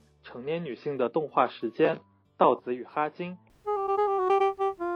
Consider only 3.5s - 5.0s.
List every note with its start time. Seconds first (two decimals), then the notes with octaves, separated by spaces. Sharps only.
3.67 G#4
3.77 G4
3.88 G4
3.97 G#4
4.08 G4
4.19 F#4
4.30 G4
4.40 G4
4.60 G4
4.80 F4